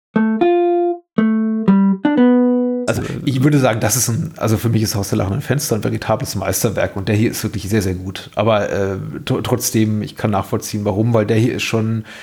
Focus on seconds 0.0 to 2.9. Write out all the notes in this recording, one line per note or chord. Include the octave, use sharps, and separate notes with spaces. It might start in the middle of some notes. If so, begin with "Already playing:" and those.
A3
F4
A3
G3
D4
B3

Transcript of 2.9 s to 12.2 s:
Also ich würde sagen, das ist ein, also für mich ist Haus der lachenden Fenster ein veritables Meisterwerk und der hier ist wirklich sehr, sehr gut. Aber äh, trotzdem, ich kann nachvollziehen, warum, weil der hier ist schon,